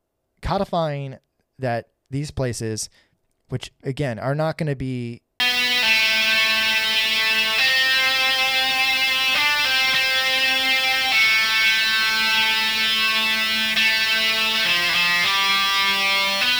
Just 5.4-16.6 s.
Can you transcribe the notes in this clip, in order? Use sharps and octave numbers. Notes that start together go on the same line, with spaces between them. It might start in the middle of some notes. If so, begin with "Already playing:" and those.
Already playing: B3
A3
C4
D4
C4
C4
A3
A3
F3
E3
F3
G3
B3